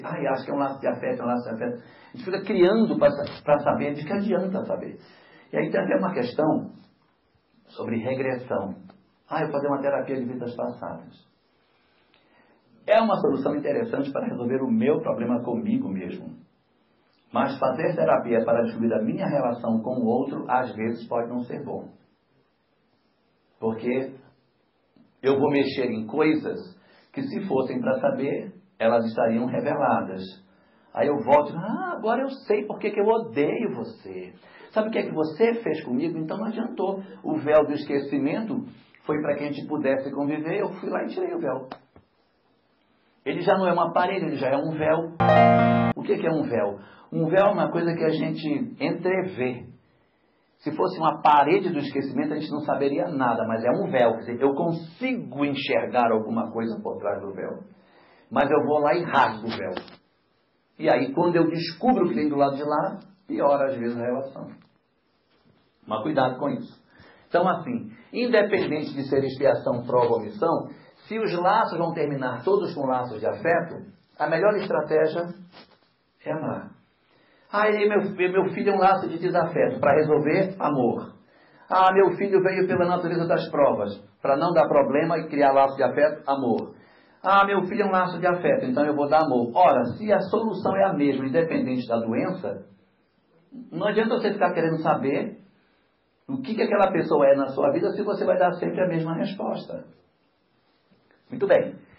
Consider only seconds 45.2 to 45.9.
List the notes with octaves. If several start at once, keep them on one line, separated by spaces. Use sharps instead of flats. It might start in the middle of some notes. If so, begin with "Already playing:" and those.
Already playing: A#2 F3 A#3 G5
D#5
A#3 F5
A#3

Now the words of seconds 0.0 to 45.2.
Ai, acho que é um laço de afeto, é um laço de afeto. A gente fica criando para saber, de que adianta saber. E aí tem até uma questão sobre regressão. Ah, eu fazer uma terapia de vidas passadas. É uma solução interessante para resolver o meu problema comigo mesmo. Mas fazer terapia para descobrir a minha relação com o outro, às vezes pode não ser bom. Porque eu vou mexer em coisas que, se fossem para saber, elas estariam reveladas. Aí eu volto ah, agora eu sei porque que eu odeio você. Sabe o que é que você fez comigo? Então não adiantou. O véu do esquecimento foi para que a gente pudesse conviver. Eu fui lá e tirei o véu. Ele já não é uma parede, ele já é um véu.